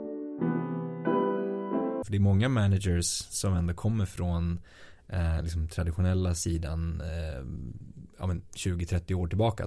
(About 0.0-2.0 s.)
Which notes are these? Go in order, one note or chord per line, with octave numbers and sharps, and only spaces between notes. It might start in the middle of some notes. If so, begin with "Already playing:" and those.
Already playing: A3 D4 F#4
C3 E3 B3
G3 B3 E4 G4 B4
A3 C4 E4